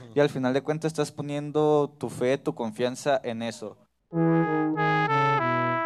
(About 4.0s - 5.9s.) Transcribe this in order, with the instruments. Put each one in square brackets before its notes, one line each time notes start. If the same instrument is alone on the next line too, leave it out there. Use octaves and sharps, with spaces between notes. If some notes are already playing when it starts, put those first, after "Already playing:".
[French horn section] E3 [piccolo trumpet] G#4
[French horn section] D#3
[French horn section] D#3 [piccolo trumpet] G#4
[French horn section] C#3 [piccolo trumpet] A4
[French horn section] B2 [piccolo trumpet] E4